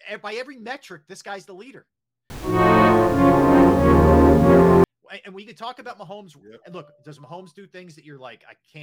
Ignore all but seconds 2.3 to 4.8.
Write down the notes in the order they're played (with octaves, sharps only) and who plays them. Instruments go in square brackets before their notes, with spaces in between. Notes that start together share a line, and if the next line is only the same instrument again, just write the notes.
[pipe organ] A2 F3 D#4 F#4
F#2 C#3 F3 C#4 F4
C4 D#4
D#2 C#3 F3 A#3 C#4
F2 C3 F3 A#3 C#4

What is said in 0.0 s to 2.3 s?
eh, by every metric, this guy's the leader.